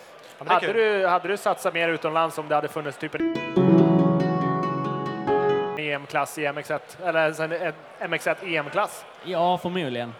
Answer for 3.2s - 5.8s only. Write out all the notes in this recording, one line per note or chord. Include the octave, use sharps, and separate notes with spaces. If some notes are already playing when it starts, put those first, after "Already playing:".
Already playing: E4
B4
C#3 F#3
E3
F#3 G#3
C#4
F#4
C#3
F#4
G#3
F#4
F#3 G#4
B4